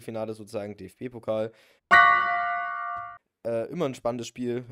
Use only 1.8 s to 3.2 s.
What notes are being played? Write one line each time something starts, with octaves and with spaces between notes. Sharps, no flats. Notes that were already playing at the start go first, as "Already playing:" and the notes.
F5 C#6 D6 F#6 A#6 B6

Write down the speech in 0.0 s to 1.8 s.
Finale sozusagen, DFB-Pokal.